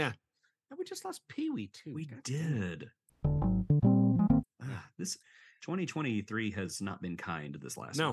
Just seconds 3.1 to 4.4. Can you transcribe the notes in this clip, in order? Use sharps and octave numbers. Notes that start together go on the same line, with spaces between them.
E1 D3
G#1 F#3
D3
A#2 G3 C4
F3 G#3
A1 D#3 A#3 C4